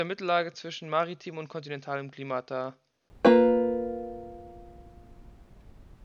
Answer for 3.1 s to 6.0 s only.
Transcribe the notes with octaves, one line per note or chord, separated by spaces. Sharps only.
A#3 F4 B4